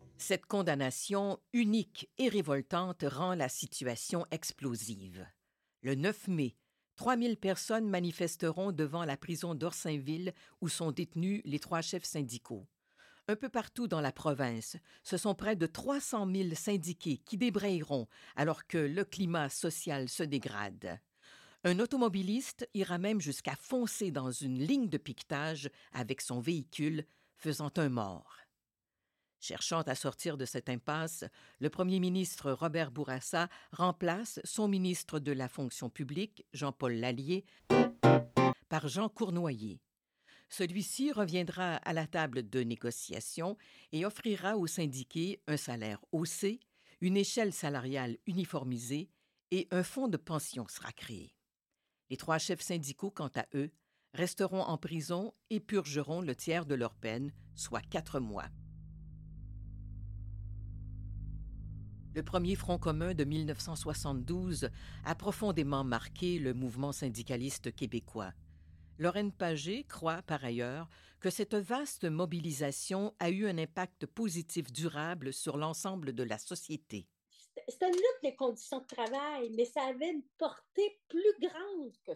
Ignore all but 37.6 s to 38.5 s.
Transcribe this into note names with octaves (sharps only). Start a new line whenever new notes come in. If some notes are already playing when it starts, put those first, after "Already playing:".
D#2 D#3 B3 G4
C3 D#3 G3 C4 F4
C3 F3 C4 G4